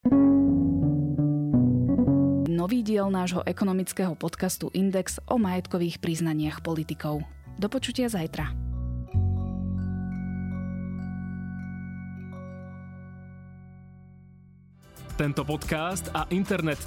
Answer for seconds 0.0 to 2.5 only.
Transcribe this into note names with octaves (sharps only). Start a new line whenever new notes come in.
B3
F#1 C#3 C#4
E2
D3
D3
F#1 B2 B3
F#2 C#4
B3
C#3 C#4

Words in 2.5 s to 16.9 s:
nový diel nášho ekonomického podcastu Index o majetkových priznaniach politikov. Do počutia zajtra. Tento podcast a Internet